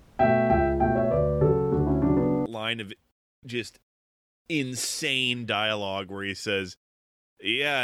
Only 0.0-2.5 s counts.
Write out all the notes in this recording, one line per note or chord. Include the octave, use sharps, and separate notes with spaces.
B2 A3 E5 G5
C#2 E5 G5
B2 A3 E5 G5
C#5 E5
D2 B4 D5
C#3 F#3 F#4 A4
D2 D4 F#4
C#4 E4
C#3 F#3 D4 F#4
B3 D4